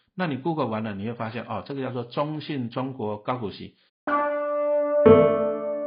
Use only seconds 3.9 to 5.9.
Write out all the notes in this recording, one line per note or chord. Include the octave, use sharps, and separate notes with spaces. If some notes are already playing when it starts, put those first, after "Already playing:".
D4
A3